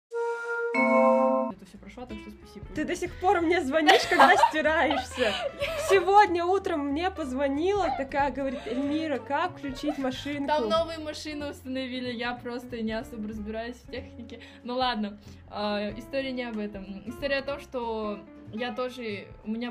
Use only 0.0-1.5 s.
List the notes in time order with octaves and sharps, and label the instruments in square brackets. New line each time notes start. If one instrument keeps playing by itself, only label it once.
[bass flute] A#4
[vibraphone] A#3 E5 C6 [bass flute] C4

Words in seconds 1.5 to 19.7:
это все прошла, так что спасибо. Ты до сих пор мне звонишь, когда стираешься. Сегодня утром мне позвонила, такая говорит, Эльмира, как включить машинку? Там новые машины установили, я просто не особо разбираюсь в технике. Ну ладно, э, история не об этом. История о том, что я тоже, у меня